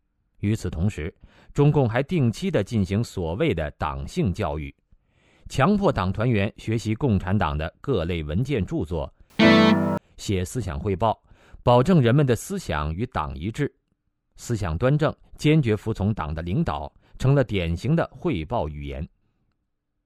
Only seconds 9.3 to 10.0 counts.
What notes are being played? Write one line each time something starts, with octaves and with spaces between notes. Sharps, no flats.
G1 G2 E3 A3 B3 E4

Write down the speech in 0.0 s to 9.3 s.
与此同时，中共还定期的进行所谓的党性教育，强迫党团员学习共产党的各类文件著作，